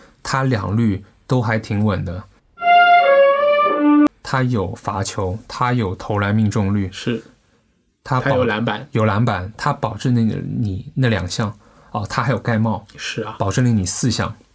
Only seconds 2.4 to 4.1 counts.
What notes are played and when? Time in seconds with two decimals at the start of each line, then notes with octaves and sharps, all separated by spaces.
2.63 F5
3.06 C#5
3.38 D5
3.74 D4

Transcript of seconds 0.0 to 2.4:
他两率都还挺稳的。